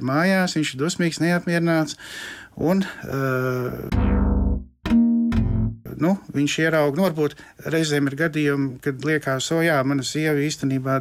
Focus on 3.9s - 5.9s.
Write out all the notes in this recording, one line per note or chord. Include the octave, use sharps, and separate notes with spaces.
G1 C#2
A#3 D#4
F1 A2